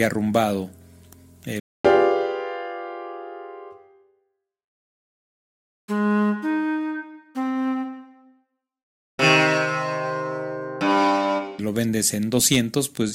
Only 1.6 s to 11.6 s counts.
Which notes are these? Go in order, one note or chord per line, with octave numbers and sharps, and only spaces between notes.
F4 G4 G#4 B4 D5 F5
G#3
D#4
C4
C3 D#3
G2